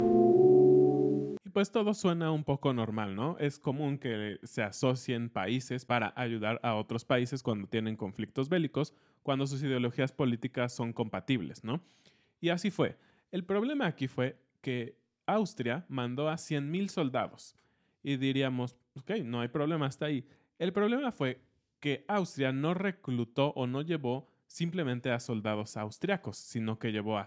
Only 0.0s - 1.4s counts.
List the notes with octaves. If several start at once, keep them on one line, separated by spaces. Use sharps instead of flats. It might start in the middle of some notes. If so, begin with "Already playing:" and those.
Already playing: B2 A3 F4
C#3 G#3 D4 F#4